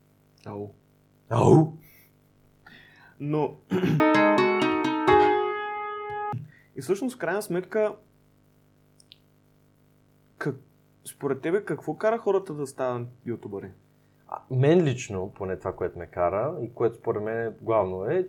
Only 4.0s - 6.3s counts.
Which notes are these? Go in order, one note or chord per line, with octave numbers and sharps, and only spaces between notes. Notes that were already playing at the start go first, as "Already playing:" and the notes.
Already playing: D#4 A4
G#3
F#4
D#4
D#4
F#4 G#4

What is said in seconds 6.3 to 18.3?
и всъщност, в крайна сметка, как, според тебе какво кара хората да стават ютубъри? А, Мен лично, поне това, което ме кара и което според мен е главно е,